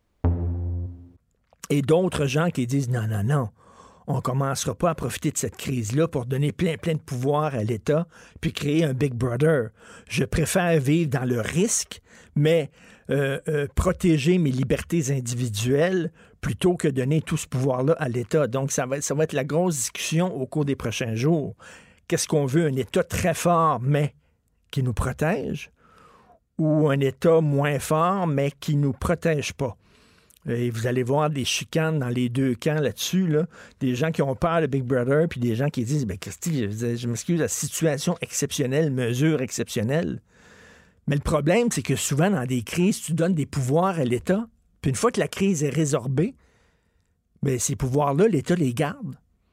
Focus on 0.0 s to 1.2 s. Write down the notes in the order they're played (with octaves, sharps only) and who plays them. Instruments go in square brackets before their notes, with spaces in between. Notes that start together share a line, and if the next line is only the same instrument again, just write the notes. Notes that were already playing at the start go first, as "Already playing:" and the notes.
[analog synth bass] F2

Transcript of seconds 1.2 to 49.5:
et d'autres gens qui disent non, non, non, on ne commencera pas à profiter de cette crise-là pour donner plein, plein de pouvoir à l'État puis créer un Big Brother. Je préfère vivre dans le risque, mais euh, euh, protéger mes libertés individuelles plutôt que donner tout ce pouvoir-là à l'État. Donc, ça va, ça va être la grosse discussion au cours des prochains jours. Qu'est-ce qu'on veut? Un État très fort, mais qui nous protège? Ou un État moins fort, mais qui ne nous protège pas. Et vous allez voir des chicanes dans les deux camps là-dessus, là. des gens qui ont peur de Big Brother, puis des gens qui disent, ben Christy, je, m'excuse, la situation exceptionnelle, mesure exceptionnelle. Mais le problème, c'est que souvent, dans des crises, tu donnes des pouvoirs à l'État, puis une fois que la crise est résorbée, ben, ces pouvoirs-là, l'État les garde,